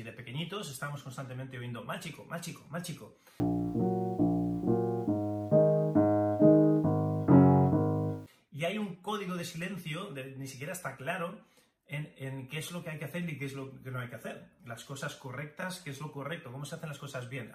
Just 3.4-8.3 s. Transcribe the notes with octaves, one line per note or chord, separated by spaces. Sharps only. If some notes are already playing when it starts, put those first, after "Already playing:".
Already playing: A#1
A#2 F#3
A#1
A#2 F#3
G#2
D#3 G#3 D#4
G#2
D#3 G#3 D#4
G#1
F#2 C#3 F#3 C#4
G#1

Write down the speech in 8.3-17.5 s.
y hay un código de silencio, ni siquiera está claro en, qué es lo que hay que hacer y qué es lo que no hay que hacer. Las cosas correctas, qué es lo correcto, cómo se hacen las cosas bien.